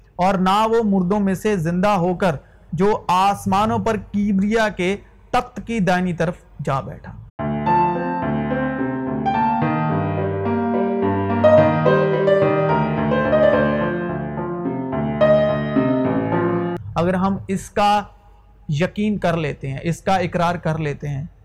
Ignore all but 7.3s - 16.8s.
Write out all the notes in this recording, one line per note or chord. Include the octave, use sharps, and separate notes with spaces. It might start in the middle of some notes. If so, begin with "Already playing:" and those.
D2
F3 A5
C4
D2
C4
C3
D2
G5
A#3 A5
D#3
G2
G3
A#3
G3
G2
A#3
D#5
D#3
G3 C5
G3
D5
D#3
D2 A#4
D2
C5
D2
D#5
D5
D2 C5
F3
D2
F3
C3
D2
D2 D#5
D2
C3
A1
F3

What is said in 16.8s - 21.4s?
اگر ہم اس کا یقین کر لیتے ہیں، اس کا اقرار کر لیتے ہیں